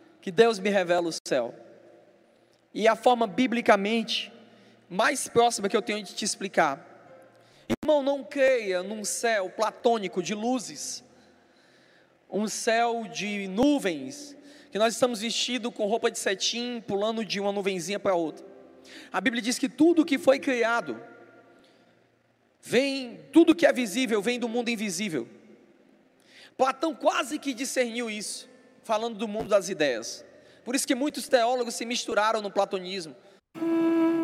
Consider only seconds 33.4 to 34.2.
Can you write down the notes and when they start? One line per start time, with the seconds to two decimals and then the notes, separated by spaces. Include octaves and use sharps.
33.60 E4